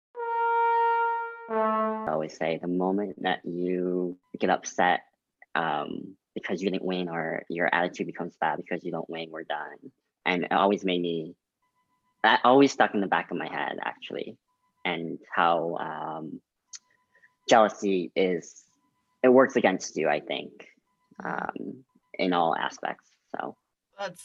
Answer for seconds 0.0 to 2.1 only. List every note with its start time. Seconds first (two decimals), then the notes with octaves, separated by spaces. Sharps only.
0.18 A#4
1.49 A3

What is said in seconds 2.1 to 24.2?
always say, the moment that you get upset um, because you didn't win or your attitude becomes bad because you don't win, we're done. And it always made me, that always stuck in the back of my head, actually. And how um, jealousy is it works against you, I think, um, in all aspects. So that